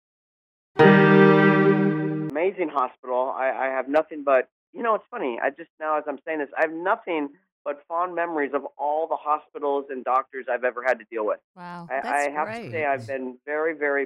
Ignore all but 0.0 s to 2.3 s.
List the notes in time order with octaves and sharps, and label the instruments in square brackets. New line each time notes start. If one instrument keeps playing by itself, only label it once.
[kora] D#3 [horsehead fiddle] G3 G4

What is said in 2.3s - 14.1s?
amazing hospital. I, I have nothing but, you know, it's funny. I just now, as I'm saying this, I have nothing but fond memories of all the hospitals and doctors I've ever had to deal with. wow. I, That's I have great. to say I've been very, very